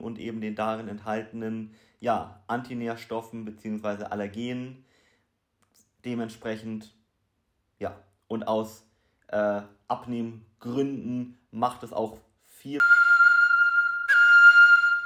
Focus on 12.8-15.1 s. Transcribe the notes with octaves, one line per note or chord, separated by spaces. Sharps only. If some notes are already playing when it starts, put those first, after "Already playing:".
Already playing: F6
G#6
F6